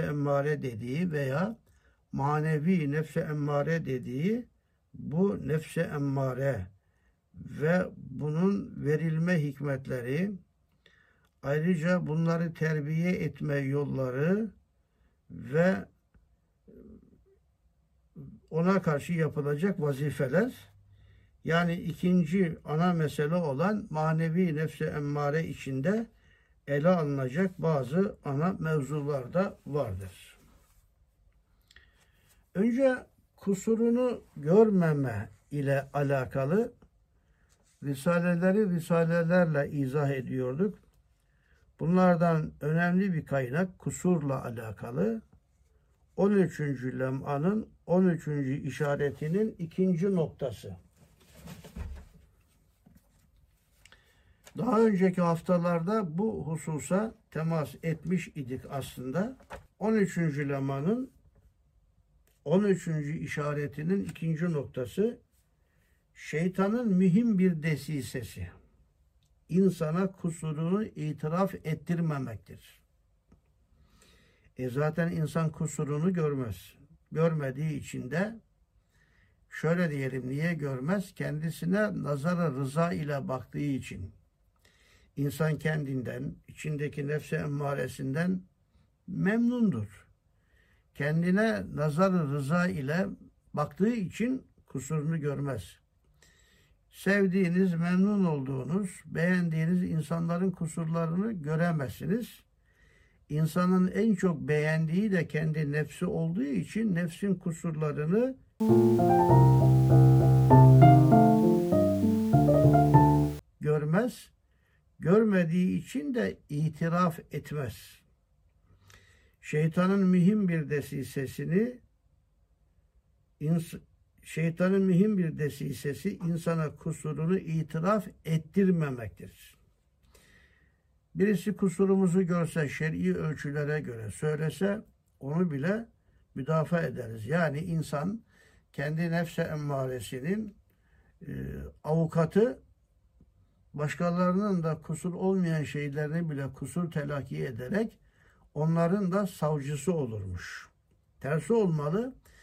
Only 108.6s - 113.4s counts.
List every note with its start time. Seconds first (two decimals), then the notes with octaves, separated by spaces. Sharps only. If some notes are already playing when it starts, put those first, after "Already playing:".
Already playing: A3
108.69 A#2
108.98 F3 F5
109.09 G5
109.19 A5
109.29 C2 A#5
109.60 C2
109.90 C2
110.20 C2
110.50 C3 A5
110.81 D#3 F5
111.11 A3 F5
111.42 F3
111.72 G2 D#5
112.02 A3
112.33 D2 F5
112.48 D5
112.54 D#5
112.64 D2
112.73 F5
112.94 D2 A5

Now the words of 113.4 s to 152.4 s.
görmez. Görmediği için de itiraf etmez. Şeytanın mühim bir desisesini şeytanın mühim bir desisesi insana kusurunu itiraf ettirmemektir. Birisi kusurumuzu görse şer'i ölçülere göre söylese onu bile müdafaa ederiz. Yani insan kendi nefse emmaresinin e, avukatı başkalarının da kusur olmayan şeylerini bile kusur telakki ederek onların da savcısı olurmuş. Tersi olmalı.